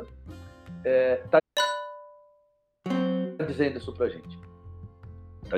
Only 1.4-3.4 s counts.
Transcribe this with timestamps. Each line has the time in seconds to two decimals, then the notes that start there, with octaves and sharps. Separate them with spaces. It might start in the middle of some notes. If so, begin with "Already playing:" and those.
1.57 D5 B5 F#6
2.86 F#3 C4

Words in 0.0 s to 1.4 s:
está é, tá